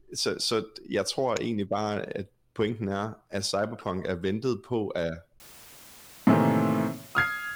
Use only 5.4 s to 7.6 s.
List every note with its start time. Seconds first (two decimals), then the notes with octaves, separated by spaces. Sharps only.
6.27 A2 C3 D#3 E3 A3 A#3
7.15 D#6 F6 G#6 C7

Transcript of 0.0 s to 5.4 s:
så, så jeg tror egentlig bare, at pointen er, at Cyberpunk er ventet på at,